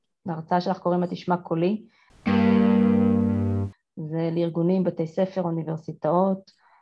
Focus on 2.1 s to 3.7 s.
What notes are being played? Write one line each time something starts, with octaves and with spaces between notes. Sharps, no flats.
G2 A#3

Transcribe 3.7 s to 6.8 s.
זה לארגונים, בתי ספר, אוניברסיטאות,